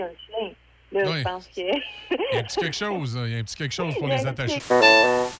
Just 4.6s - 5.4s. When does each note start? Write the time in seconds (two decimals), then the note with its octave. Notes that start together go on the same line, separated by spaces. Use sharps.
4.70 B2
4.82 A2 A5
5.04 B2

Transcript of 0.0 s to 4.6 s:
y a un chien. Là, Oui. je pense que... Il y a un petit quelque chose, il y a un petit quelque chose pour Il y a les un petit attacher.